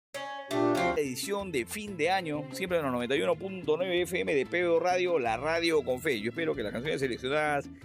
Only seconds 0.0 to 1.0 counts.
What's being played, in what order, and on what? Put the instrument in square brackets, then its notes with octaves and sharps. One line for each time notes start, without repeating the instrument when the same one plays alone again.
[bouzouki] C#4
[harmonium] A#2 D4 G4 [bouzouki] A3
[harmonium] D2 F3 F5 [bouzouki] F#3 C4